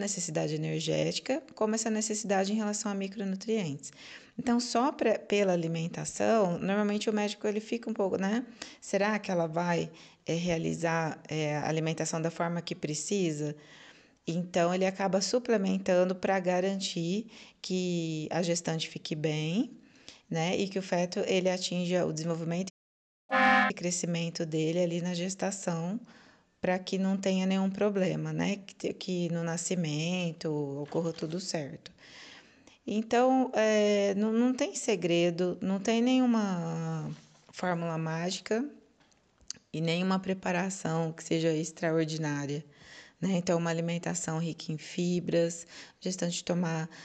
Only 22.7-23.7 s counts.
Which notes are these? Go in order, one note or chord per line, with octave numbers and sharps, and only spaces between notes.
G#3 B3 C4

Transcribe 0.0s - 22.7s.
necessidade energética como essa necessidade em relação a micronutrientes. Então, só pra, pela alimentação, normalmente o médico ele fica um pouco, né? Será que ela vai é, realizar é, a alimentação da forma que precisa? Então, ele acaba suplementando para garantir que a gestante fique bem, né? E que o feto ele atinja o desenvolvimento